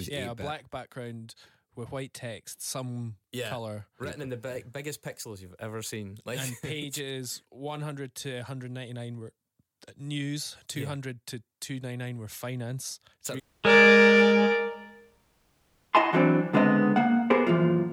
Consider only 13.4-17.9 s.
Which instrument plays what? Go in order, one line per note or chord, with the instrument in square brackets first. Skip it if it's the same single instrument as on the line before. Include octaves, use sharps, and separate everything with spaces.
[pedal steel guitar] G#3 [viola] A#4 D5
[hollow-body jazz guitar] E4 D#5 F#5 G#5 A5 C6
E3 F#3 G3 B3 C4 D4
C#2 D3 G#3 B3 C4 D#5
A#3 F#5
B3 G4 G#4 A#4 C5
F#2 A#2 E3 F3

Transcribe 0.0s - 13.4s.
yeah, a black background with white text, some Yeah. color, Written in the big, biggest pixels you've ever seen. Like and pages 100 to 199 were news, 200 to 299 were finance, that right?